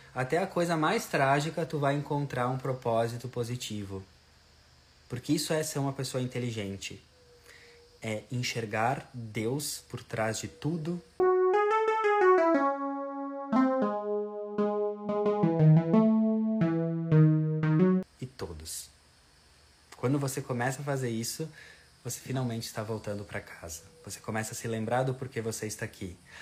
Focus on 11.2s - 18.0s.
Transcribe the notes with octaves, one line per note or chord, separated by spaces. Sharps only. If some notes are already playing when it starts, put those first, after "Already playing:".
Already playing: F#4
G#4
A4
A4
G#4
F#4
E4
C#4
A3
C4
G#3
G#3
G#3
G#3
E3
D#3
E3
A3
E3
D#3
D#3
F#3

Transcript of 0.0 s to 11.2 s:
Até a coisa mais trágica tu vai encontrar um propósito positivo. Porque isso é ser uma pessoa inteligente é enxergar Deus por trás de tudo